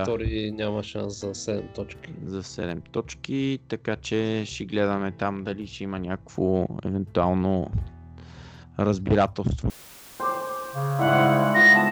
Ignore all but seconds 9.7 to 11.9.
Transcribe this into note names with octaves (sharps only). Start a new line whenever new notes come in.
C5 G5 D6
C#3
G#2 G3 E4 F#5
C5
B3 F4 A#6
B3 A5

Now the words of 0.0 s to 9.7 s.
втори няма шанс за 7 точки. за 7 точки, така че ще гледаме там дали ще има някакво евентуално разбирателство